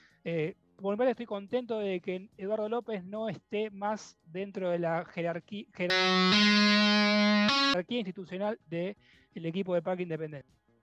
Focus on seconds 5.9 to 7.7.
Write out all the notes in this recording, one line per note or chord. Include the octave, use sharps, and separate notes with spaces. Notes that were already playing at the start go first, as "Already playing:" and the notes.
Already playing: F#3
G#3
C#4